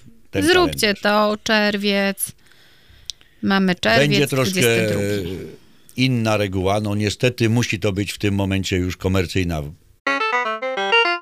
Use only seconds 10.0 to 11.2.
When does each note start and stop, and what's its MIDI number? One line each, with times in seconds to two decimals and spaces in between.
10.06 10.18 61
10.20 10.30 69
10.32 10.41 59
10.45 10.56 57
10.62 10.73 60
10.77 10.91 55
10.92 11.03 70
11.05 11.14 65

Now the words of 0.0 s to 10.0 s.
Zróbcie kalendarz. to, czerwiec. Mamy czerwiec, Będzie troszkę 22. inna reguła. No niestety musi to być w tym momencie już komercyjna